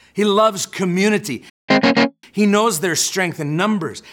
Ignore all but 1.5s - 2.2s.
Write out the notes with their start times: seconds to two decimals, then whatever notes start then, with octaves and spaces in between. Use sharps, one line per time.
1.70 G#3 C4
1.83 A#3 C#4
1.97 A#3 C#4